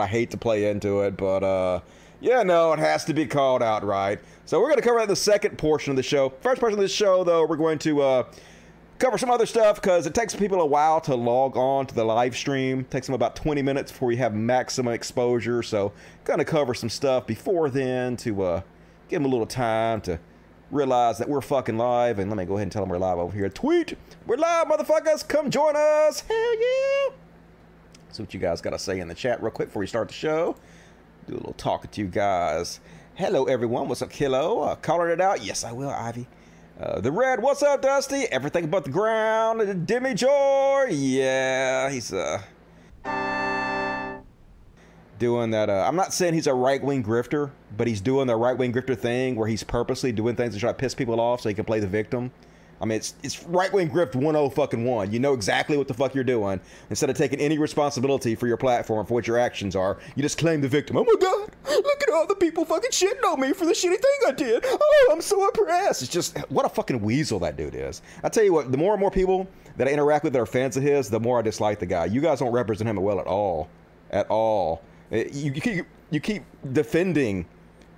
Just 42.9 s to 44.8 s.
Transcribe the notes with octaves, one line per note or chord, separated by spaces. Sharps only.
C3 G3 D4 A5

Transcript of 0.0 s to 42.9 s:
I hate to play into it, but uh, yeah, no, it has to be called out right. So we're going to cover the second portion of the show. First portion of the show, though, we're going to uh, cover some other stuff because it takes people a while to log on to the live stream. It takes them about 20 minutes before you have maximum exposure. So going to cover some stuff before then to uh, give them a little time to realize that we're fucking live. And let me go ahead and tell them we're live over here. Tweet, we're live, motherfuckers. Come join us. Hell yeah. See what you guys got to say in the chat real quick before we start the show. Do a little talking to you guys. Hello, everyone. What's up, Kilo? Uh, calling it out. Yes, I will, Ivy. Uh, the Red, what's up, Dusty? Everything but the ground. Jimmy Dore, yeah, he's uh